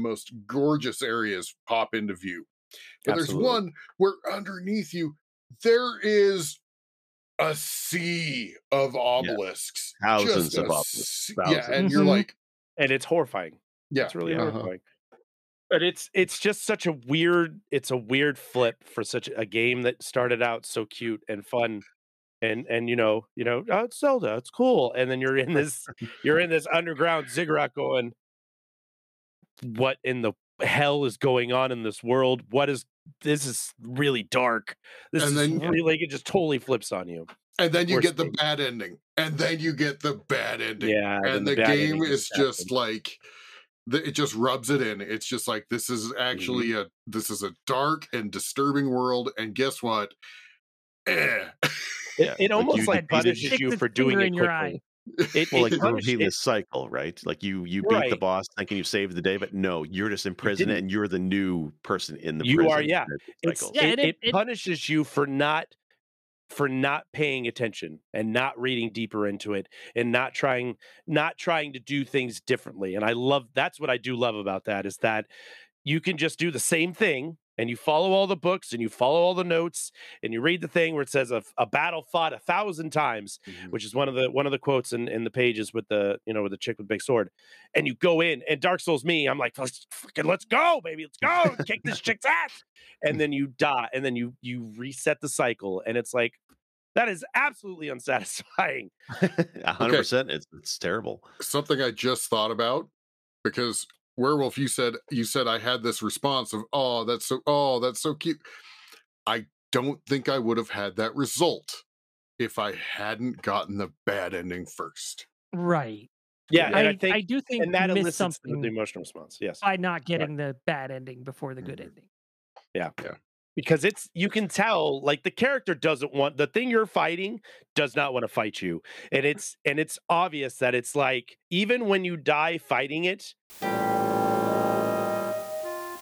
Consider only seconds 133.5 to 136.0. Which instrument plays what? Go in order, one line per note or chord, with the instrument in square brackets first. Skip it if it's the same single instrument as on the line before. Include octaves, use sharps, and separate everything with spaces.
[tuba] A1 [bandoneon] A#2 G3 [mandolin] G4
[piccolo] D#5
[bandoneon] F4